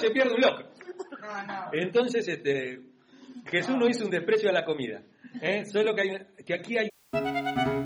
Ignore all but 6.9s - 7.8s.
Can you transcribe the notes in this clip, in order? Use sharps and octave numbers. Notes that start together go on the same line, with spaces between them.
C#3 E5
F#5
F5
F#5
C3 F#5
C#3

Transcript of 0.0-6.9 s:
se pierde un locro. Entonces, este, Jesús no hizo un desprecio a la comida. ¿eh? Solo que, hay una- que aquí hay